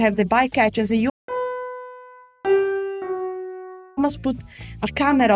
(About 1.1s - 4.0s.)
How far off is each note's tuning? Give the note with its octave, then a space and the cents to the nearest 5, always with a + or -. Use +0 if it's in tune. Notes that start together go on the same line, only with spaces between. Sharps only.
B4 +20
G4 -5
F#4 +5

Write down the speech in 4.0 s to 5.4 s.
must put a camera